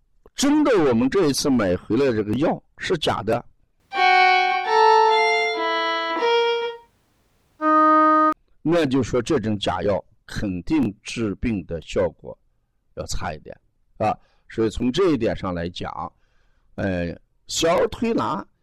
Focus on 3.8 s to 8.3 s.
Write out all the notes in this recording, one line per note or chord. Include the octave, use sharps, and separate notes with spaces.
F#4 G5
A4 A#5
F5
E4
A#4
D#4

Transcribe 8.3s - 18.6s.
那就说这种假药肯定治病的效果要差一点啊，所以从这一点上来讲，呃，小儿推拿